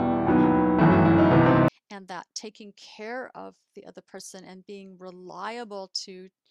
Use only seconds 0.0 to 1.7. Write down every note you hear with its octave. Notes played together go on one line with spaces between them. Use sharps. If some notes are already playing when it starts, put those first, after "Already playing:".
Already playing: E2 B2 G3 E4
D#2 D#3 F#3 B3
G1 F#2 E3 A3 F#4
F#4
E4
D#4
C2 C3 E3 B3
C4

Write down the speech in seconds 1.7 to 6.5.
and that taking care of the other person and being reliable to